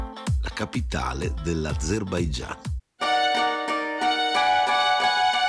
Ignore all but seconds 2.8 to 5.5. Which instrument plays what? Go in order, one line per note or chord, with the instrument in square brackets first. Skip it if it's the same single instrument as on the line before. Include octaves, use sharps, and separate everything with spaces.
[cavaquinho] D#4 A#4 D5 [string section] F#5
[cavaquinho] D#4 A#4 D5
D#4 A#4 D5
[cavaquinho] D#4 A#4 D5 [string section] F#5
[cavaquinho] B4 D5 G#5
[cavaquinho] B4 D5 G#5 [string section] F#5
[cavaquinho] B4 D5 G#5 [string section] F#5
[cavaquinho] D5 G#5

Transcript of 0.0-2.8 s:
la capitale dell'Azerbaigian.